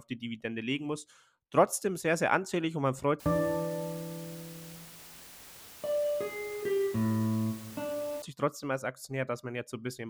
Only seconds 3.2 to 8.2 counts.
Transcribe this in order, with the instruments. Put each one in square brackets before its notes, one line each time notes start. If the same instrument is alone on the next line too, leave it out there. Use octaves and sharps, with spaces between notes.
[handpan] E3 D4 D5
[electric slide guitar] D5
G#4
G4
A2
D4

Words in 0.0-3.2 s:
die Dividende legen muss, trotzdem sehr, sehr anzählig und man freut